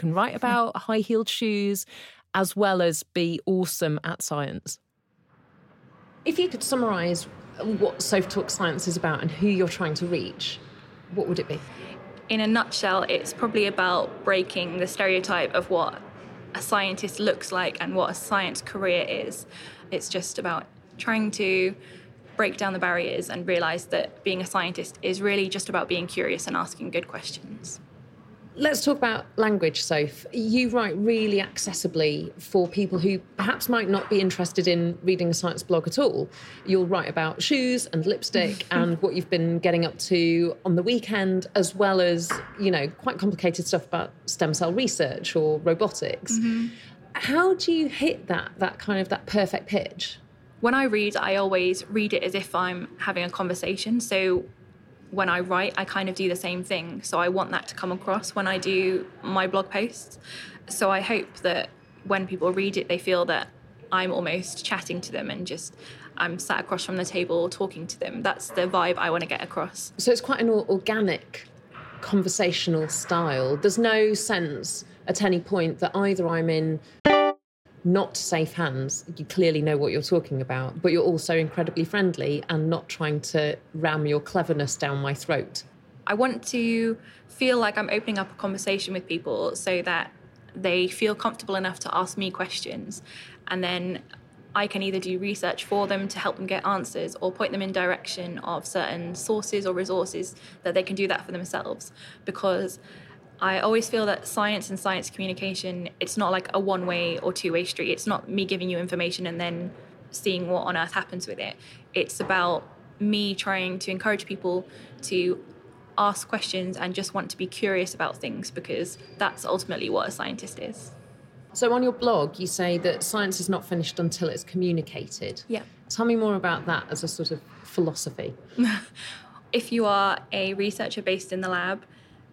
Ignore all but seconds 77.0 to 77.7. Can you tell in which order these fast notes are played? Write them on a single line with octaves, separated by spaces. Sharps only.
D4 G4 D5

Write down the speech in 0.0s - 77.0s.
can write about high heeled shoes, as well as be awesome at science. If you could summarise what Soph Talks Science is about and who you're trying to reach, what would it be? In a nutshell, it's probably about breaking the stereotype of what a scientist looks like and what a science career is. It's just about trying to break down the barriers and realize that being a scientist is really just about being curious and asking good questions. Let's talk about language, Soph. You write really accessibly for people who perhaps might not be interested in reading a science blog at all. You'll write about shoes and lipstick and what you've been getting up to on the weekend, as well as, you know, quite complicated stuff about stem cell research or robotics. Mm-hmm. How do you hit that, that kind of that perfect pitch? When I read, I always read it as if I'm having a conversation. So when I write, I kind of do the same thing. So I want that to come across when I do my blog posts. So I hope that when people read it, they feel that I'm almost chatting to them and just I'm sat across from the table talking to them. That's the vibe I want to get across. So it's quite an organic conversational style. There's no sense at any point that either I'm in